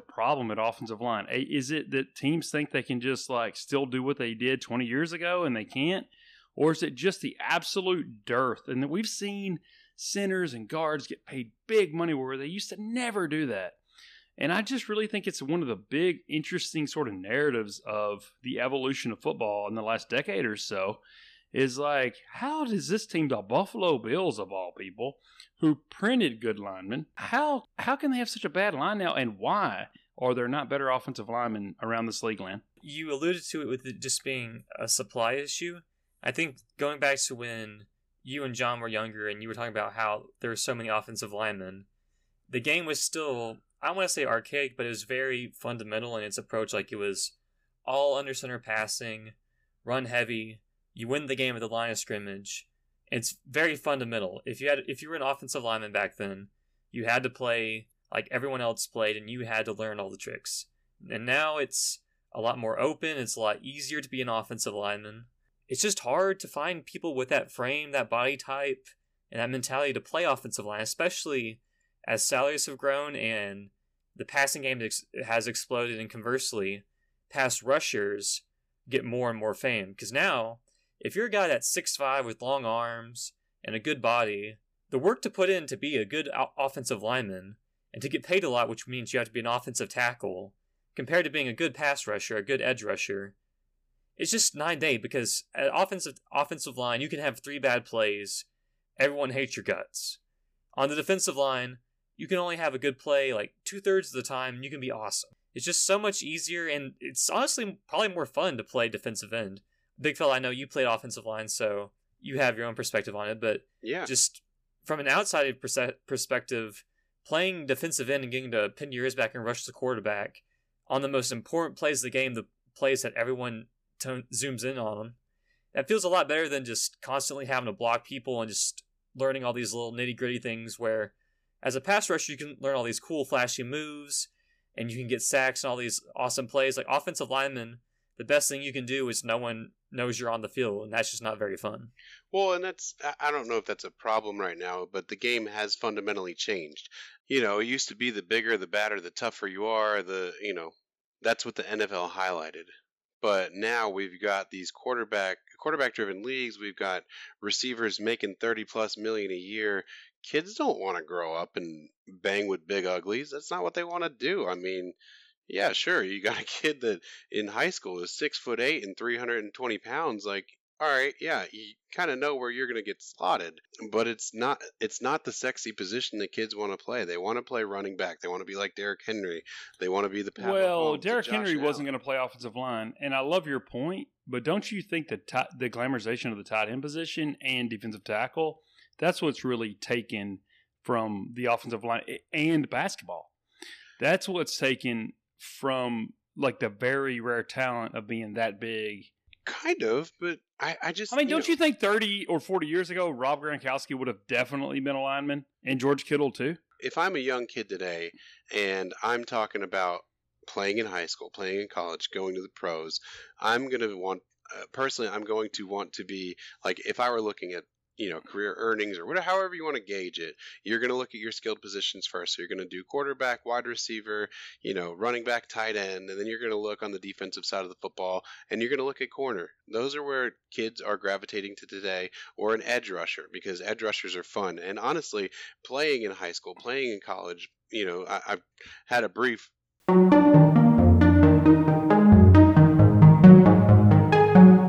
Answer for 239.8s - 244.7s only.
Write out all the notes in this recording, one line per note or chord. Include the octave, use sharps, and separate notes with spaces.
F#3
D4
D#3
A#3
F2
D4
D#3
D#4
D#3
G#3
F#2
D#4
D#3
G#2
D#3
F#3
G#2
G#2
D#3
G#4
F#3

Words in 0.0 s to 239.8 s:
problem at offensive line? Is it that teams think they can just like still do what they did 20 years ago and they can't? Or is it just the absolute dearth? And that we've seen centers and guards get paid big money where they used to never do that. And I just really think it's one of the big, interesting sort of narratives of the evolution of football in the last decade or so. Is like, how does this team, the Buffalo Bills of all people, who printed good linemen, how how can they have such a bad line now, and why are there not better offensive linemen around this league, Land? You alluded to it with it just being a supply issue. I think going back to when you and John were younger and you were talking about how there were so many offensive linemen, the game was still, I want to say archaic, but it was very fundamental in its approach. Like it was all under center passing, run heavy. You win the game at the line of scrimmage. It's very fundamental. If you had, if you were an offensive lineman back then, you had to play like everyone else played, and you had to learn all the tricks. And now it's a lot more open. It's a lot easier to be an offensive lineman. It's just hard to find people with that frame, that body type, and that mentality to play offensive line, especially as salaries have grown and the passing game has exploded. And conversely, pass rushers get more and more fame. Because now, if you're a guy that's 6'5 with long arms and a good body, the work to put in to be a good offensive lineman and to get paid a lot, which means you have to be an offensive tackle, compared to being a good pass rusher, a good edge rusher, it's just nine day because at offensive offensive line you can have three bad plays, everyone hates your guts. On the defensive line, you can only have a good play like two thirds of the time, and you can be awesome. It's just so much easier, and it's honestly probably more fun to play defensive end. Big fella, I know you played offensive line, so you have your own perspective on it, but Yeah. just from an outside perspective, playing defensive end and getting to pin your ears back and rush the quarterback on the most important plays of the game, the plays that everyone to- zooms in on them. That feels a lot better than just constantly having to block people and just learning all these little nitty gritty things where as a pass rusher you can learn all these cool flashy moves and you can get sacks and all these awesome plays. Like offensive linemen, the best thing you can do is no one knows you're on the field, and that's just not very fun. Well, and that's I don't know if that's a problem right now, but the game has fundamentally changed. You know, it used to be the bigger, the badder, the tougher you are, the you know, that's what the NFL highlighted. But now we've got these quarterback quarterback driven leagues. We've got receivers making 30 plus million a year. Kids don't want to grow up and bang with big uglies. That's not what they want to do. I mean, yeah, sure. You got a kid that in high school is six foot eight and 320 pounds. Like, all right, yeah, you kind of know where you're going to get slotted, but it's not it's not the sexy position that kids want to play. They want to play running back. They want to be like Derrick Henry. They want to be the Pat well, Derrick Henry wasn't going to play offensive line, and I love your point, but don't you think the ti the glamorization of the tight end position and defensive tackle that's what's really taken from the offensive line and basketball. That's what's taken from like the very rare talent of being that big. kind of, but I, I just I mean, don't know, you think 30 or 40 years ago, Rob Gronkowski would have definitely been a lineman and George Kittle too? if I'm a young kid today and I'm talking about playing in high school, playing in college, going to the pros, I'm going to want, uh, personally, I'm going to want to be like, if I were looking at, you know, career earnings or whatever, however you want to gauge it, you're going to look at your skilled positions first. So you're going to do quarterback, wide receiver, you know, running back, tight end, and then you're going to look on the defensive side of the football and you're going to look at corner. Those are where kids are gravitating to today or an edge rusher because edge rushers are fun. And honestly, playing in high school, playing in college, you know, I, I've had a brief,